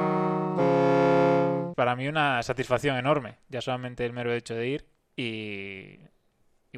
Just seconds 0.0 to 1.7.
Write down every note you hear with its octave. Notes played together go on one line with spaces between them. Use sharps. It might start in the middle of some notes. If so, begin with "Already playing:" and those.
Already playing: D#3 F#3
C#3 F3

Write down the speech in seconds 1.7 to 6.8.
para mí una satisfacción enorme, ya solamente el mero hecho de ir y, y